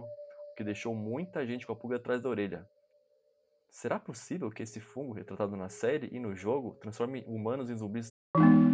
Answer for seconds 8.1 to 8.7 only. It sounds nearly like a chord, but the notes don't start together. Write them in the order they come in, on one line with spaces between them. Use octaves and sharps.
E3 D#4 G#3 B3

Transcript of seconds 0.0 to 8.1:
O que deixou muita gente com a pulga atrás da orelha. Será possível que esse fungo retratado na série e no jogo transforme humanos em zumbis